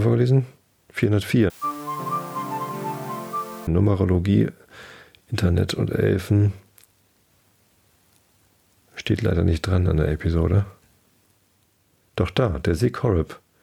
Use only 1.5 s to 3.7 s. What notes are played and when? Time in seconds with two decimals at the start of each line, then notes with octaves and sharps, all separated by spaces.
1.62 D3 D6
1.87 C6
1.98 C3 F3
2.06 C6
2.11 D6
2.35 D3 G3 C6
2.51 A5
2.60 C6
2.72 F3 A3
2.84 A5
3.08 F3 A3 C6
3.33 D6